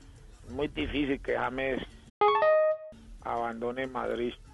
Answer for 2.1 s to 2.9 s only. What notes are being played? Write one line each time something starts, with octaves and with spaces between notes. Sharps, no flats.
G#4
C#6
A5
D#5